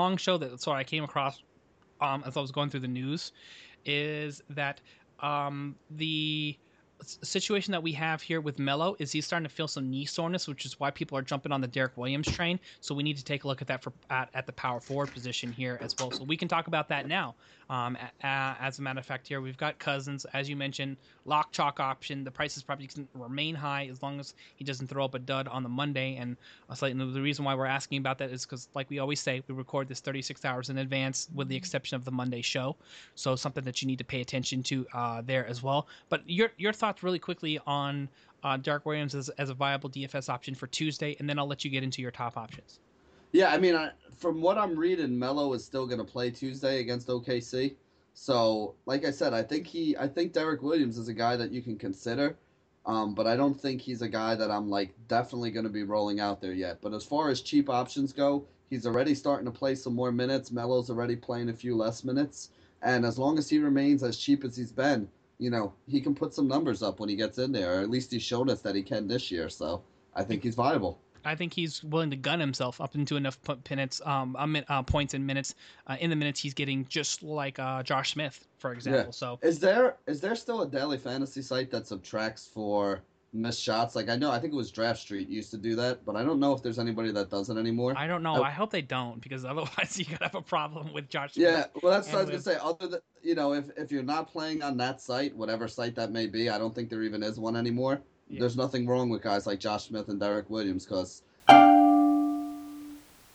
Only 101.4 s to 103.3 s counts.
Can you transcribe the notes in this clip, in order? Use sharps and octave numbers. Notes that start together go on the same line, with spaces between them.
D4 F5 G5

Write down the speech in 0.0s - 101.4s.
long show that so I came across um, as I was going through the news is that um, the situation that we have here with Melo is he's starting to feel some knee soreness, which is why people are jumping on the Derrick Williams train. So we need to take a look at that for at, at the power forward position here as well. So we can talk about that now. Um, as a matter of fact, here we've got Cousins, as you mentioned, lock chalk option. The prices probably can remain high as long as he doesn't throw up a dud on the Monday. And uh, the reason why we're asking about that is because, like we always say, we record this 36 hours in advance, with the exception of the Monday show. So something that you need to pay attention to uh, there as well. But your your thoughts really quickly on uh, Derrick Williams as, as a viable DFS option for Tuesday, and then I'll let you get into your top options. Yeah, I mean, I, from what I'm reading, Melo is still going to play Tuesday against OKC. So, like I said, I think he, I think Derrick Williams is a guy that you can consider, um, but I don't think he's a guy that I'm like definitely going to be rolling out there yet. But as far as cheap options go, he's already starting to play some more minutes. Melo's already playing a few less minutes, and as long as he remains as cheap as he's been, you know, he can put some numbers up when he gets in there. Or at least he's shown us that he can this year. So I think he's viable. I think he's willing to gun himself up into enough minutes, um, uh, points and minutes uh, in the minutes he's getting, just like uh, Josh Smith, for example. So is there is there still a daily fantasy site that subtracts for missed shots? Like I know, I think it was DraftStreet used to do that, but I don't know if there's anybody that does it anymore. I don't know. Oh. I hope they don't, because otherwise you could have a problem with Josh. yeah, well, that's what I was gonna say. Other than you know, if if you're not playing on that site, whatever site that may be, I don't think there even is one anymore. Yeah. There's nothing wrong with guys like Josh Smith and Derrick Williams because